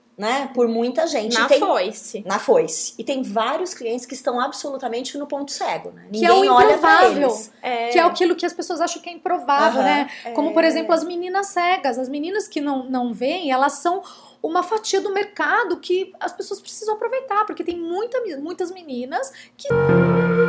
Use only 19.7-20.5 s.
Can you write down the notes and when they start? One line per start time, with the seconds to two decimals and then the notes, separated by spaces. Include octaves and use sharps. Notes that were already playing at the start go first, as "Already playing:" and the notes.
Already playing: F#1 A#4
19.89 F3